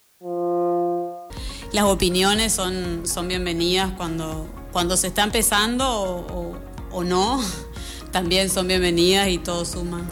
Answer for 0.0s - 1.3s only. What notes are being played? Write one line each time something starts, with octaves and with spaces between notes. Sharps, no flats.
F3